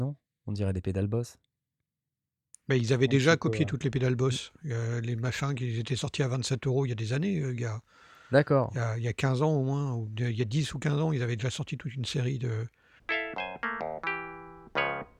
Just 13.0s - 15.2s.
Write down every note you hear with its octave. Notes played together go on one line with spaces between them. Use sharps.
E4 A4 E5 F5
F#2 C5 G#5
A3 A#3
D#2
E3 G4
C#2 C#3 F3 B4 C#5